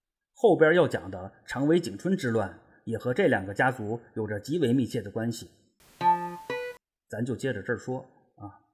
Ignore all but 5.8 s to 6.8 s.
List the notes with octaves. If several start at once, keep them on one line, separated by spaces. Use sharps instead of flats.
F3
B4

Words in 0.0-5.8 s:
后边要讲的长尾景春之乱也和这两个家族有着极为密切的关系，